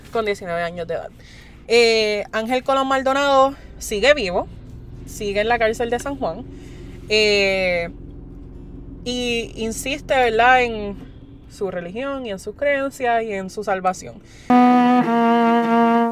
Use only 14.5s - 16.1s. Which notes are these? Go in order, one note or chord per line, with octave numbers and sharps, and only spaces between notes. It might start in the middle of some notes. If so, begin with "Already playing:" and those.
Already playing: B3
A#3
A#3